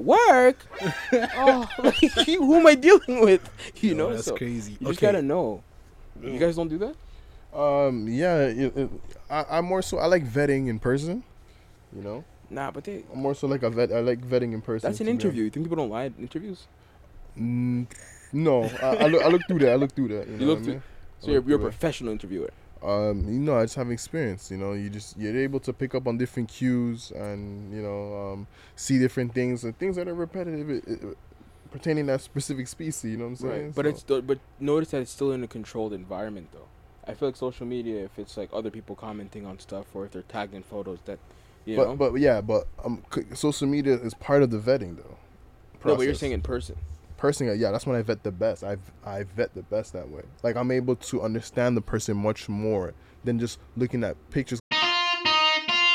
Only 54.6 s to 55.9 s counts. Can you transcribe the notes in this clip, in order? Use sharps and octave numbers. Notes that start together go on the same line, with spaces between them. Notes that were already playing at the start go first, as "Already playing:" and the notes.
D#4
F4
D#4
F4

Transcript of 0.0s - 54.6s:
Work? Oh, like, who am I dealing with? You Yo, know, that's so crazy. You just Okay. gotta know. You guys don't do that? Um, yeah, it, it, I, I'm more so. I like vetting in person. You know, Nah, but they. I'm more so like a vet. I like vetting in person. That's an interview. You think people don't lie in interviews? Mm, no, I, I look. I look through that. I look through that. You, know look what I through- mean? So you're, you're a through professional interviewer. Um, you know, I just have experience. You know, you just you're able to pick up on different cues and you know um, see different things and things that are repetitive it, it, pertaining to that specific species. You know what I'm saying? Right. But So- it's still, but notice that it's still in a controlled environment though. I feel like social media, if it's like other people commenting on stuff or if they're tagged in photos, that you know. but but yeah, but um, social media is part of the vetting though. no, but you're saying in person. personally, yeah, that's when I vet the best. I I vet the best that way. Like I'm able to understand the person much more than just looking at pictures.